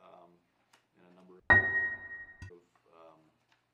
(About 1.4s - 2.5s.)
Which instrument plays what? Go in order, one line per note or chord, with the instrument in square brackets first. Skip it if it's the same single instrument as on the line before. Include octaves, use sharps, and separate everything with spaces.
[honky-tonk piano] A#6